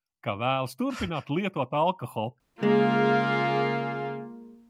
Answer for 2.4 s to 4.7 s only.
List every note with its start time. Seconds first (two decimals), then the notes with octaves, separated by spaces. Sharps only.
2.63 C#3 G#3 A#3 F4 G#4 F5